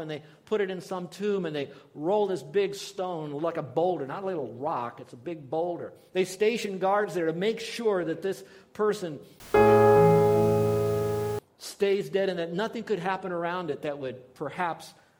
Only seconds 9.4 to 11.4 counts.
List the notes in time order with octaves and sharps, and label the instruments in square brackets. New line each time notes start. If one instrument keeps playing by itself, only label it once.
[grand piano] A2 G#4
E3
A2